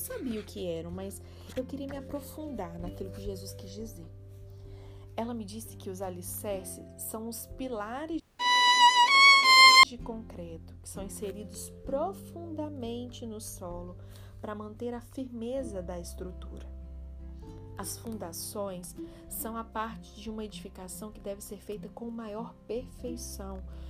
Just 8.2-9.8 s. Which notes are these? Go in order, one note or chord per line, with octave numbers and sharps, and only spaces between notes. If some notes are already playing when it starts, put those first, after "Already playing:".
B5
C#6
C6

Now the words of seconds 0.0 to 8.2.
sabia o que eram, mas eu queria me aprofundar naquilo que Jesus quis dizer. Ela me disse que os alicerces são os pilares